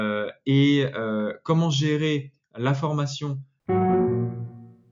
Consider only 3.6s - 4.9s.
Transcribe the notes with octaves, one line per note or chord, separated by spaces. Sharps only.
G#2 F#3 F#4
F3 A#3
A#2